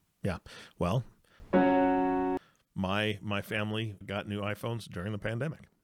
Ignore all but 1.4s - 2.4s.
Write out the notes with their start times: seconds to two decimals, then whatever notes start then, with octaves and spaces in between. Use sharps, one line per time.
1.53 F#3 C#4 F#4 C#5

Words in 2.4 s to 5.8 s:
my my family got new iPhones during the pandemic.